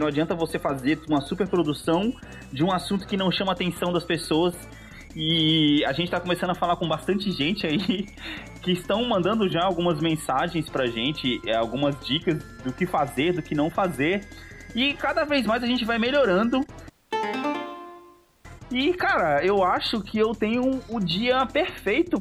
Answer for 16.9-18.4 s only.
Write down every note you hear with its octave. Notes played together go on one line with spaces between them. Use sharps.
A4
G#3
C4
D4
F4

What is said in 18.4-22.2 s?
E, cara, eu acho que eu tenho o dia perfeito